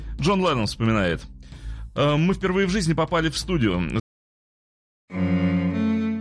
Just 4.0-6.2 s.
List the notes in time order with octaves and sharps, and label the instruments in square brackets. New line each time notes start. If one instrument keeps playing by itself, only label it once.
[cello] F#2 F3
A3